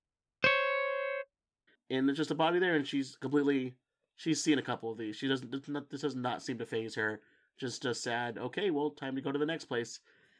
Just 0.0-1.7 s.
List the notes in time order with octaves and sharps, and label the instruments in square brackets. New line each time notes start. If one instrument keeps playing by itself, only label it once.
[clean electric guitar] C5 C#5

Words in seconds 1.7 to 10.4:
And there's just a body there, and she's completely, she's seen a couple of these. She doesn't, this does not seem to faze her. Just a sad, okay, well, time to go to the next place.